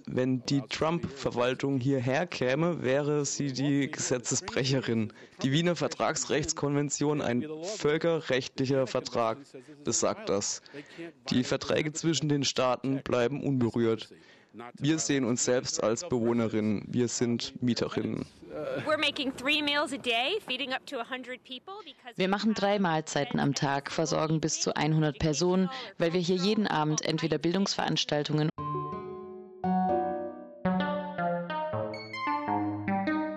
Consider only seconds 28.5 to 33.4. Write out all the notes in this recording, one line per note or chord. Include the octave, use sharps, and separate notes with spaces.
D3 C6
F#4
G#3
F#3 F#5
B3 D#4 F4 D5
F#3
D4
F3
D#4
A2
C#7
C6
D4
G#2
G3
D#4